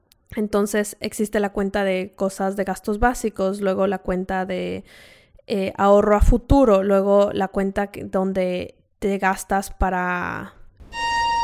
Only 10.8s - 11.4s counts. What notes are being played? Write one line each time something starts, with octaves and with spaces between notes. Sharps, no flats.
A#5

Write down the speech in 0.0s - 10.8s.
Entonces existe la cuenta de cosas de gastos básicos, luego la cuenta de eh, ahorro a futuro, luego la cuenta donde te gastas para,